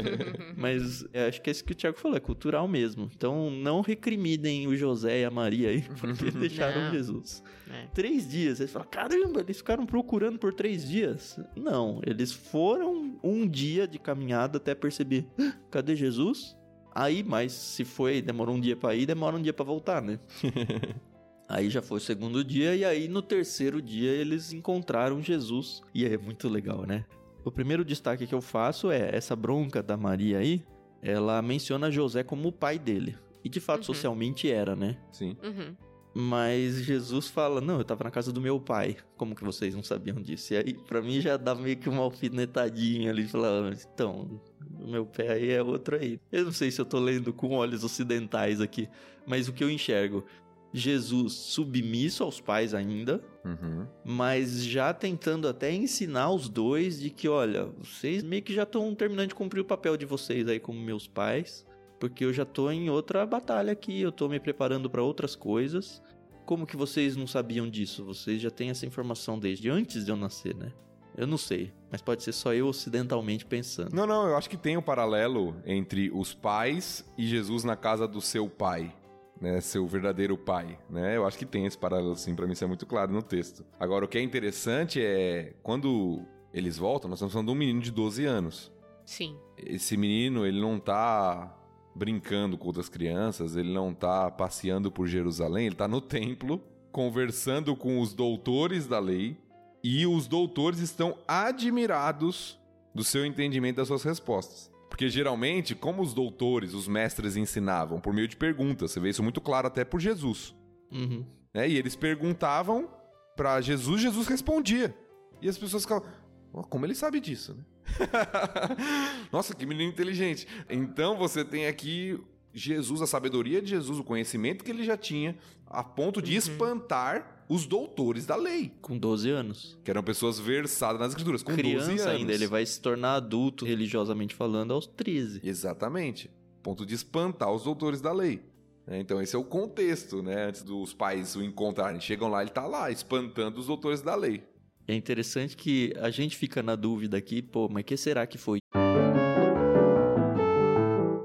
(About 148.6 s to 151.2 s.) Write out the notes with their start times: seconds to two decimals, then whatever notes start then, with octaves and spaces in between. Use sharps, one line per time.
148.74 G2 D5
148.95 D3 A3 C#4
149.15 C#3 C#5
149.35 E3 G3 C#4 F#4
149.55 D2 B4
149.75 C#3 F#3 A3 D4
149.96 B1
150.15 A2 E3 B3 E4
150.35 F#2 A4
150.56 D3 G3
150.76 A2
150.96 E3 G3